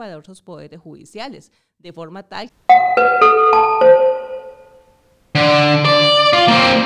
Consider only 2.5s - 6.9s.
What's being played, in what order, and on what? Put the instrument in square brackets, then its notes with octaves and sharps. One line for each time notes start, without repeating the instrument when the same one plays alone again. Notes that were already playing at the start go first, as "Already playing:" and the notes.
[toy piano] F#5
B4
A4
A5
C5
[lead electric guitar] D3
D5
F4
A#3 C4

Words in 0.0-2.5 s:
para otros poderes judiciales, de forma tal